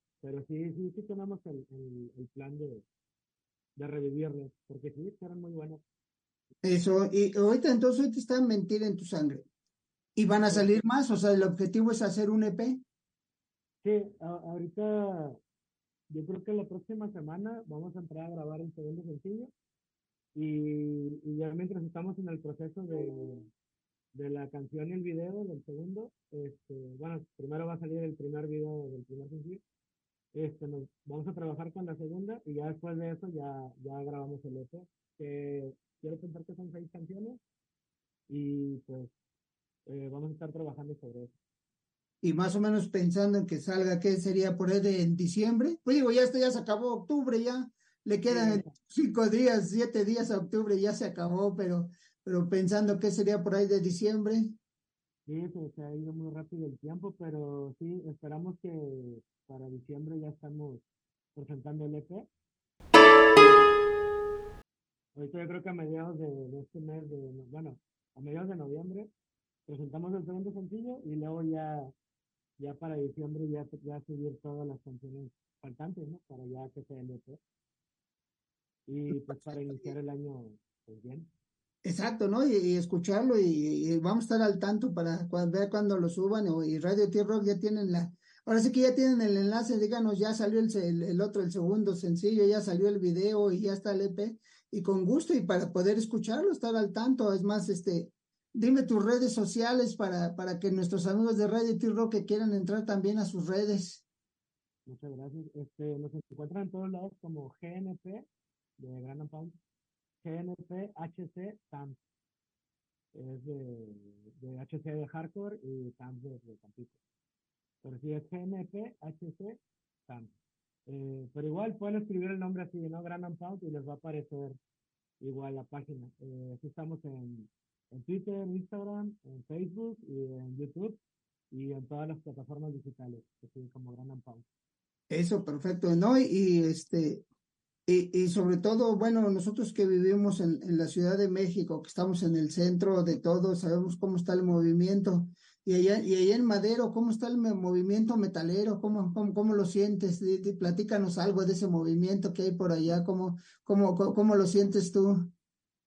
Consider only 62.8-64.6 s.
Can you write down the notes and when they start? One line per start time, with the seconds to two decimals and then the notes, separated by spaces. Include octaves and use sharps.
62.94 E4 A4 C#5 D5
63.37 G#4